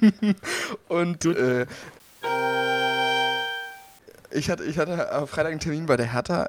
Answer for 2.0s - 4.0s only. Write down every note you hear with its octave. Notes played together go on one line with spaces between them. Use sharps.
C3 A#4 G5 G6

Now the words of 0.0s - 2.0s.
und äh,